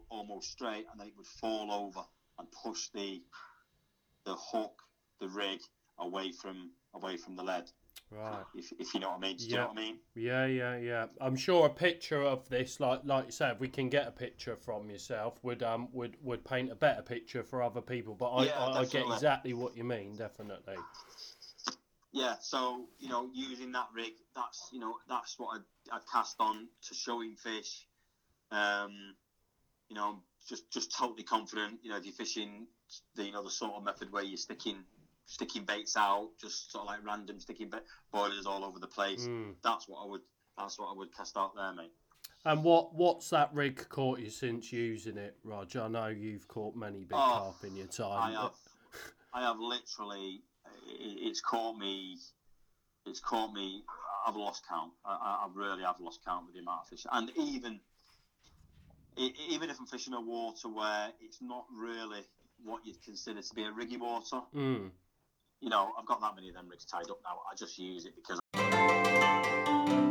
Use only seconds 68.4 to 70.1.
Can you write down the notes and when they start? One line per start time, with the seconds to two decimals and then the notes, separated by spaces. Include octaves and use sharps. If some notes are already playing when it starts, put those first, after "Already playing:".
68.54 A2 G3 G4 C5
68.72 F4 A4
68.88 G4 C5
69.04 G4 C5
69.16 C5
69.21 A4 D5
69.43 G4 C5
69.66 D4
69.87 C3 G3